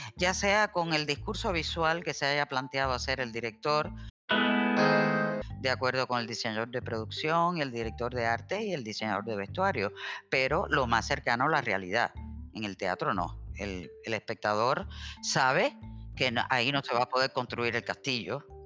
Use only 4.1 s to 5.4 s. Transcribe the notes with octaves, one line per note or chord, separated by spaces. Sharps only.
G#3 A3 B3 E4 B4
D#3 G#4 C5